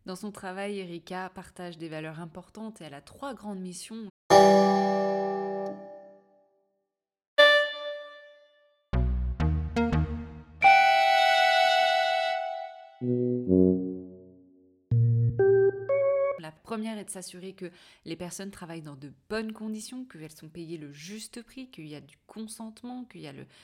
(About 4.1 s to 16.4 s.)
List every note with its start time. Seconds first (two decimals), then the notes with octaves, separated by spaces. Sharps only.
4.31 E3 G3
7.39 D5
8.93 B1
9.40 D#2
9.76 A#3
9.92 D#2
10.62 E5 F#5 G5 D7
13.02 B2
13.48 F#2
14.91 A#2
15.39 G4
15.89 C#5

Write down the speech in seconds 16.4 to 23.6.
La première est de s'assurer que les personnes travaillent dans de bonnes conditions, qu'elles sont payées le juste prix, qu'il y a du consentement, qu'il y a le,